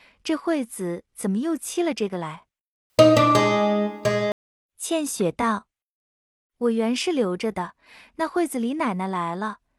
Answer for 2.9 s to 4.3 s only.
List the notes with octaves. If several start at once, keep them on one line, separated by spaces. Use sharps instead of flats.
D#4
D4
G#3
G#3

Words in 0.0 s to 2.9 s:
这惠子怎么又沏了这个来？”